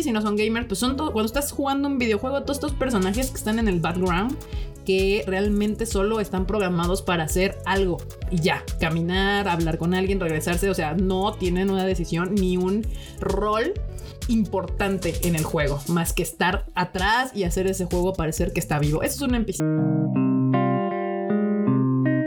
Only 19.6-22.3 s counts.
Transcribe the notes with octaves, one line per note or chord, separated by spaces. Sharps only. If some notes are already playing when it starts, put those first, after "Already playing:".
Already playing: D#3 D#4
C2
C3
G3 F4
G3
G#3
C3
D#4